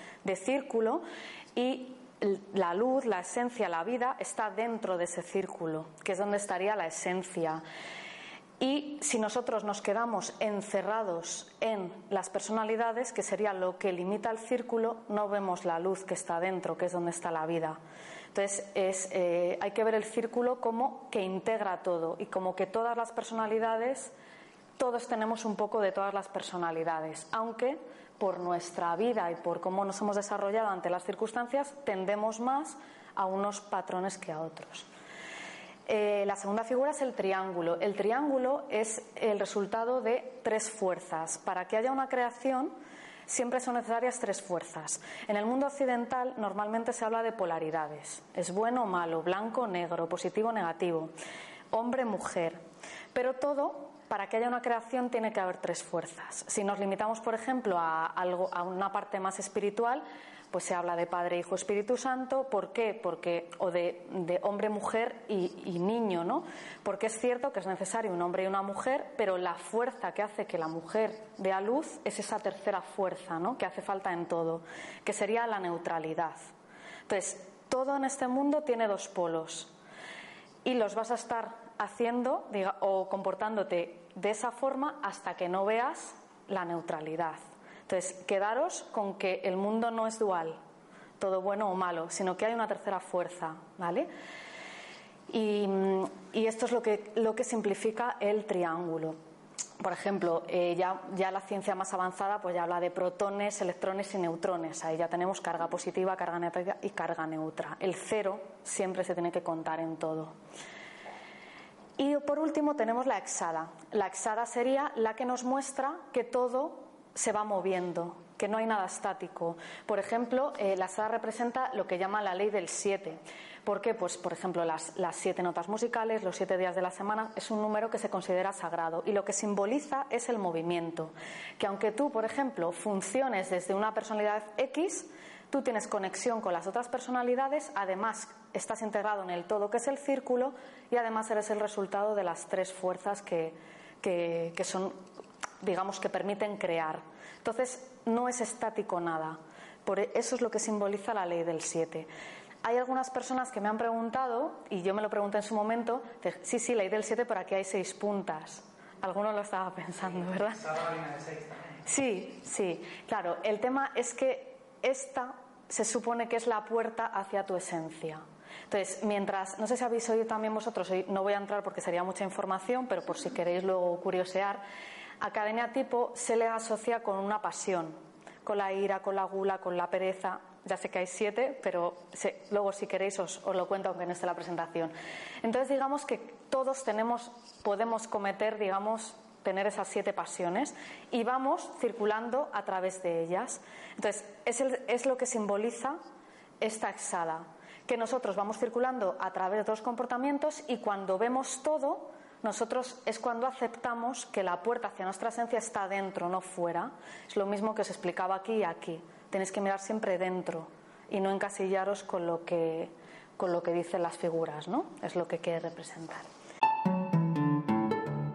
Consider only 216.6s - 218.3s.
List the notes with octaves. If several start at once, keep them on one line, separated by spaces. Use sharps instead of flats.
A5
F#3
E3
D3
A2
A4
D2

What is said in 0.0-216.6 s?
de círculo y la luz, la esencia, la vida está dentro de ese círculo, que es donde estaría la esencia. Y si nosotros nos quedamos encerrados en las personalidades, que sería lo que limita el círculo, no vemos la luz que está dentro, que es donde está la vida. Entonces, es, eh, hay que ver el círculo como que integra todo y como que todas las personalidades, todos tenemos un poco de todas las personalidades, aunque por nuestra vida y por cómo nos hemos desarrollado ante las circunstancias, tendemos más a unos patrones que a otros. Eh, la segunda figura es el triángulo. El triángulo es el resultado de tres fuerzas. Para que haya una creación, siempre son necesarias tres fuerzas. En el mundo occidental normalmente se habla de polaridades. Es bueno o malo, blanco o negro, positivo o negativo, hombre mujer. Pero todo para que haya una creación tiene que haber tres fuerzas. Si nos limitamos, por ejemplo, a, algo, a una parte más espiritual, pues se habla de Padre, Hijo, Espíritu Santo. ¿Por qué? Porque, o de, hombre, mujer y, niño, ¿no? Porque es cierto que es necesario un hombre y una mujer, pero la fuerza que hace que la mujer dé a luz es esa tercera fuerza, ¿no? Que hace falta en todo, que sería la neutralidad. Entonces, todo en este mundo tiene dos polos y los vas a estar haciendo o comportándote de esa forma hasta que no veas la neutralidad. Entonces, quedaros con que el mundo no es dual, todo bueno o malo, sino que hay una tercera fuerza, ¿vale? Y, esto es lo que, lo que simplifica el triángulo. Por ejemplo, eh, ya, ya, la ciencia más avanzada pues ya habla de protones, electrones y neutrones. Ahí ya tenemos carga positiva, carga negativa y carga neutra. El cero siempre se tiene que contar en todo. Y por último tenemos la exada. La exada sería la que nos muestra que todo se va moviendo, que no hay nada estático. Por ejemplo, eh, la exada representa lo que llama la ley del siete. ¿Por qué? Pues, por ejemplo, las, las siete notas musicales, los siete días de la semana, es un número que se considera sagrado y lo que simboliza es el movimiento. Que aunque tú, por ejemplo, funciones desde una personalidad X, Tú tienes conexión con las otras personalidades, además estás integrado en el todo que es el círculo y además eres el resultado de las tres fuerzas que, que, son, digamos, que permiten crear. Entonces, no es estático nada. Por e, eso es lo que simboliza la ley del siete. Hay algunas personas que me han preguntado, y yo me lo pregunté en su momento, sí, sí, ley del siete, pero aquí hay seis puntas. Alguno lo estaba pensando, ¿verdad? Sí, sí. Claro, el tema es que esta se supone que es la puerta hacia tu esencia. Entonces, mientras, no sé si habéis oído también vosotros, no voy a entrar porque sería mucha información, pero por si queréis luego curiosear, academia tipo se le asocia con una pasión, con la ira, con la gula, con la pereza. Ya sé que hay siete, pero luego si queréis os, os, lo cuento aunque no esté la presentación. Entonces, digamos que todos tenemos, podemos cometer, digamos, tener esas siete pasiones y vamos circulando a través de ellas. Entonces, es, es lo que simboliza esta exada, que nosotros vamos circulando a través de los comportamientos y cuando vemos todo, nosotros es cuando aceptamos que la puerta hacia nuestra esencia está dentro, no fuera. Es lo mismo que os explicaba aquí y aquí. Tenéis que mirar siempre dentro y no encasillaros con lo que, con lo que dicen las figuras, ¿no? Es lo que quiere representar.